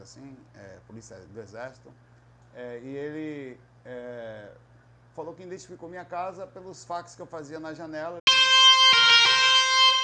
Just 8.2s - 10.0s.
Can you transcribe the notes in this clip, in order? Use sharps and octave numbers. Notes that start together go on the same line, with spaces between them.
C5
A#4
A#4
C5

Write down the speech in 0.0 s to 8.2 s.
assim, é, polícia do exército. É, e ele é, falou que identificou minha casa pelos fax que eu fazia na janela,